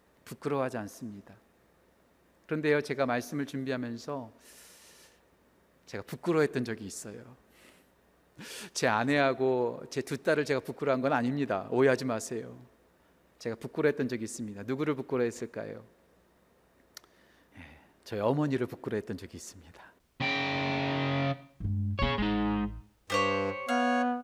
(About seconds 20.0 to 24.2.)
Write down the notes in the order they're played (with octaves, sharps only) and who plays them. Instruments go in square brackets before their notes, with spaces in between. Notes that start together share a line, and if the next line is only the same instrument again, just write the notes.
[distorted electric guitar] C#3 G5
[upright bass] G2 G#3
[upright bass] B2 B3 [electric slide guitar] G#4 C#5
[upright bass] A1 [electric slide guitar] G#3 D#4
[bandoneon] G2 [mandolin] G4 C5 C#5
[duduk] B3 [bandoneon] C#5 [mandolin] F5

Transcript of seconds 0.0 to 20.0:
부끄러워하지 않습니다. 그런데요, 제가 말씀을 준비하면서 제가 부끄러워했던 적이 있어요. 제 아내하고 제 두 딸을 제가 부끄러워한 건 아닙니다. 오해하지 마세요. 제가 부끄러워했던 적이 있습니다. 누구를 부끄러워했을까요? 예, 저희 어머니를 부끄러워했던 적이 있습니다.